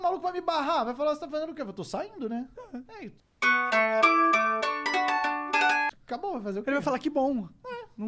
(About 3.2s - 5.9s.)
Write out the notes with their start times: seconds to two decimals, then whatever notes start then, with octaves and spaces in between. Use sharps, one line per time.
3.42 B3 C#6
3.72 A3 C#6
4.03 E4 D6
4.33 A3 D6
4.62 D4 C#6
4.86 B5
4.94 F#4
5.08 A5
5.24 D4
5.53 D4 G#5
5.61 F#5
5.69 G#5